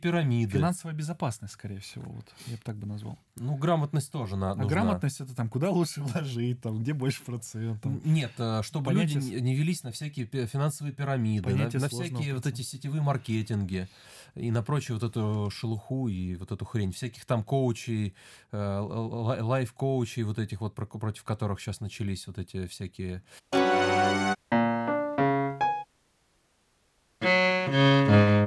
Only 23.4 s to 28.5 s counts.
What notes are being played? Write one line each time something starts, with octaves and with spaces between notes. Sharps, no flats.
G2 F#3 C#4 F#4 B4 F#5
A#2
D4
C#3
G#5
F#3
C#3
G#2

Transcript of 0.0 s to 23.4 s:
пирамиды. финансовая безопасность, скорее всего, вот я бы так бы назвал. Ну, грамотность тоже на, А грамотность это там куда лучше вложить, там где больше процентов. Нет, э, чтобы Понятие люди не- велись на всякие финансовые пирамиды, на, Понятие на всякие вот эти сетевые маркетинги и на прочую вот эту шелуху и вот эту хрень. Всяких там коучей, э, лайф-коучей, вот этих вот, про- против которых сейчас начались вот эти всякие